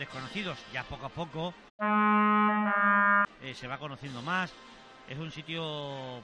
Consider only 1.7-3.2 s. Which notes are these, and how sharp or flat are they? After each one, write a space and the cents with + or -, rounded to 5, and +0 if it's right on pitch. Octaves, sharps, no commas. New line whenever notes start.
G#3 +25
G#3 -45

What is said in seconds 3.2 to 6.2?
eh, se va conociendo más. Es un sitio,